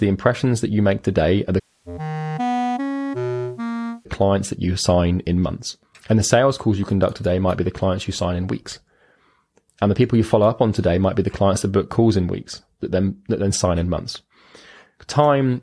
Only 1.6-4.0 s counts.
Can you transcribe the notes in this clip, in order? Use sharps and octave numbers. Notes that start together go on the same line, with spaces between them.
F2
D#3
B3
C#4
B2
A#3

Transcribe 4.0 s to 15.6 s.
clients that you sign in months. And the sales calls you conduct today might be the clients you sign in weeks. And the people you follow up on today might be the clients that book calls in weeks that then, that then sign in months. Time